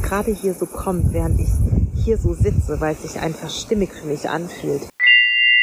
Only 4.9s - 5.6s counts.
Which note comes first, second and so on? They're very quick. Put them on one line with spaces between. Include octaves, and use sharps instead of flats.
B6 C7 F7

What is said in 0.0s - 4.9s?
gerade hier so kommt, während ich hier so sitze, weil es sich einfach stimmig für mich anfühlt.